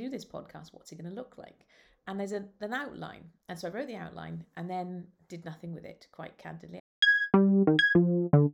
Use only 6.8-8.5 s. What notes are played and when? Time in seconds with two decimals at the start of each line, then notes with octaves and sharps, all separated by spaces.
7.02 G#6
7.34 G3
7.67 D#3
7.79 G#6
7.95 F3
8.33 D3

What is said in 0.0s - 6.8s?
to do this podcast, what's it going to look like? And there's a, an outline. And so I wrote the outline and then did nothing with it, quite candidly.